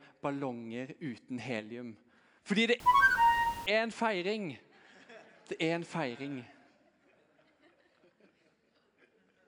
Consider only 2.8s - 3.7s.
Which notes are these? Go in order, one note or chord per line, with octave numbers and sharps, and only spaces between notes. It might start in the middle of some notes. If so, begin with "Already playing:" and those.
B5
C#6
G6
F#6
A#5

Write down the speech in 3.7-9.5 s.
er en feiring. Det er en feiring.